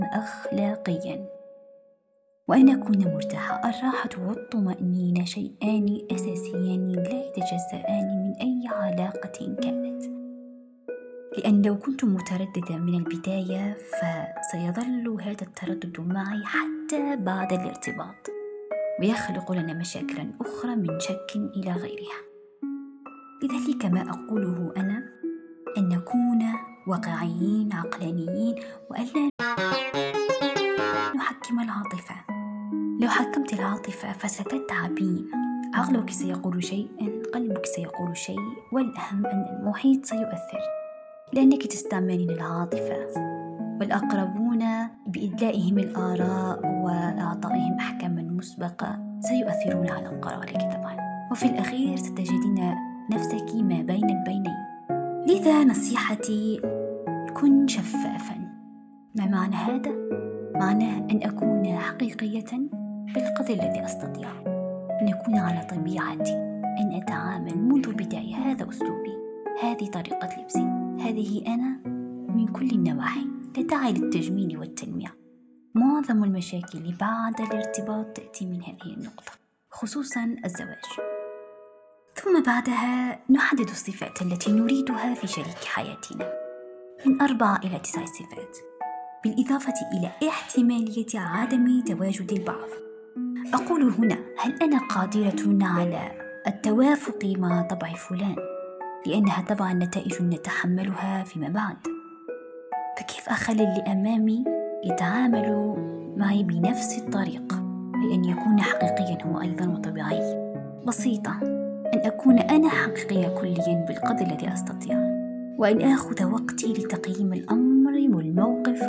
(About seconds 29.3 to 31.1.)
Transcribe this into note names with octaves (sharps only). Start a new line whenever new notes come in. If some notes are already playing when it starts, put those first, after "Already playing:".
A#3
F#3
C4
C#3
G#4
C5
C#4
G4
G#2
G#2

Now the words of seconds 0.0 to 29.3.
أخلاقيا. وأن أكون مرتاحة الراحة والطمأنينة شيئان أساسيان لا يتجزأان من أي علاقة كانت. لأن لو كنت مترددة من البداية فسيظل هذا التردد معي حتى بعد الارتباط ويخلق لنا مشاكلا أخرى من شك إلى غيرها. لذلك ما أقوله أنا أن نكون واقعيين عقلانيين وألا